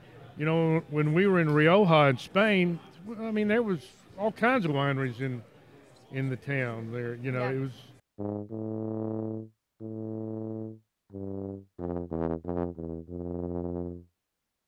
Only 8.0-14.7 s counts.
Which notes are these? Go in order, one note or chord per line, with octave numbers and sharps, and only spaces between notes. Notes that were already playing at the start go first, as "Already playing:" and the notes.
G#2
A2
A2
G2
F2
E2
F2
E2
F2